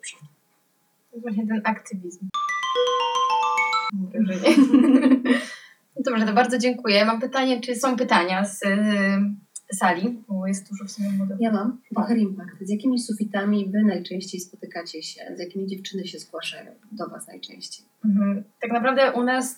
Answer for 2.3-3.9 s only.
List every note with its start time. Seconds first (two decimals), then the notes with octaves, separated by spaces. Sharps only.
2.34 D6
2.49 B6
2.63 C6
2.75 B4
2.87 C6
3.00 A#5
3.15 C6
3.30 A5
3.43 D6
3.58 C#7
3.73 E6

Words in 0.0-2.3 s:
przodu. To jest właśnie ten aktywizm,